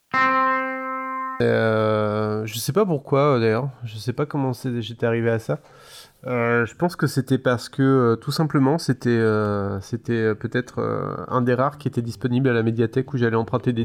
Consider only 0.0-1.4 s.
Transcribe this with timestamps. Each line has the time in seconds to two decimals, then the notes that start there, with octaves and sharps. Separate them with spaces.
0.14 C4